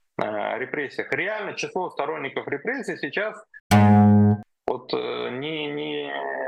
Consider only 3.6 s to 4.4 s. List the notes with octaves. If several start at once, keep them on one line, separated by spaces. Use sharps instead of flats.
G#2